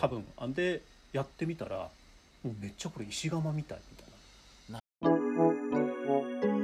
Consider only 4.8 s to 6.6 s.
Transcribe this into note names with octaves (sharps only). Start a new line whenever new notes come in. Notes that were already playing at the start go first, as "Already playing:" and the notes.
E3 B3 D4 G#4
E3
D3 B3 F#4 C#5
C#3
G#3 C#4 G#4 B4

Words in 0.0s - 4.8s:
多分。あんでやってみたらもうめっちゃこれ石窯みたいみたいな。